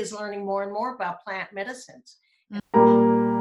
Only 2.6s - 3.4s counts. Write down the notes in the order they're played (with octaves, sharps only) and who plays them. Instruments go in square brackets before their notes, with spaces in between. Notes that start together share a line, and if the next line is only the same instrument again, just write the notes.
[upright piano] A#2 G3 A#3 A#5